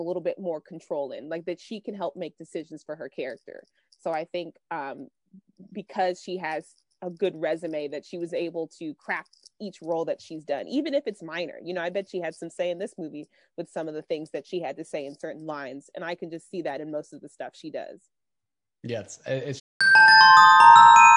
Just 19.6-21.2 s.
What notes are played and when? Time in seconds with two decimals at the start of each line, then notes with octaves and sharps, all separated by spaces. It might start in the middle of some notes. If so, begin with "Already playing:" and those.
19.81 G6
19.95 A5
20.08 A6
20.21 C6
20.37 D#6
20.60 A#5
20.76 E6
20.96 D#7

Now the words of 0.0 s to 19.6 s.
a little bit more control in, like that she can help make decisions for her character. So I think um because she has a good resume that she was able to craft each role that she's done, even if it's minor. You know, I bet she had some say in this movie with some of the things that she had to say in certain lines. And I can just see that in most of the stuff she does. Yes. It's